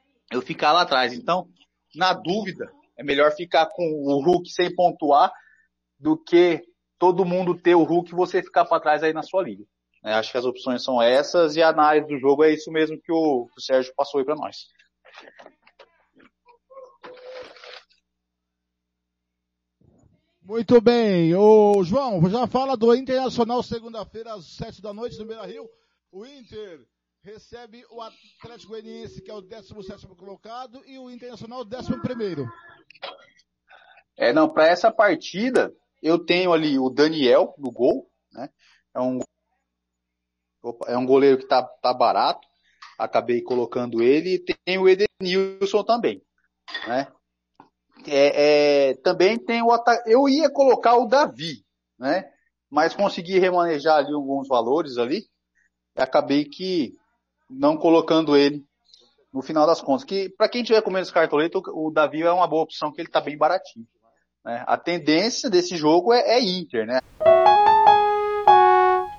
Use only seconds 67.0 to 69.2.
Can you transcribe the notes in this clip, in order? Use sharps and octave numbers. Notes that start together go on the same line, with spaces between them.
D#5
F#4 E5
G#5
G#4
A5
G#4 G#5
F#4 G#5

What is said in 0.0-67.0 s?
eu ficar lá atrás. Então, na dúvida, é melhor ficar com o Hulk sem pontuar do que todo mundo ter o Hulk e você ficar para trás aí na sua liga. É, acho que as opções são essas e a análise do jogo é isso mesmo que o, que o Sérgio passou aí para nós. Muito bem. Ô, João, já fala do Internacional segunda-feira às sete da noite no Beira Rio. O Inter recebe o Atlético Goianiense, que é o 17 colocado, e o Internacional, o 11. É, não, para essa partida, eu tenho ali o Daniel no gol, né? É um, é um goleiro que tá, tá barato, acabei colocando ele, tem o Edenilson também, né? É, é, também tem o eu ia colocar o Davi, né? Mas consegui remanejar ali alguns valores ali, acabei que não colocando ele no final das contas. Que para quem tiver comendo esse cartoleta, o Davi é uma boa opção, que ele tá bem baratinho. Né? A tendência desse jogo é, é, Inter, né?